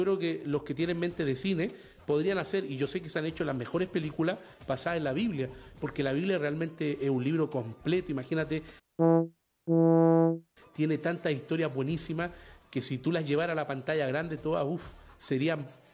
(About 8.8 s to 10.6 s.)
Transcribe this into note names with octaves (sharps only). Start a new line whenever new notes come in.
E3
E3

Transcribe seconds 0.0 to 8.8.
creo que los que tienen mente de cine podrían hacer, y yo sé que se han hecho las mejores películas basadas en la Biblia, porque la Biblia realmente es un libro completo, imagínate,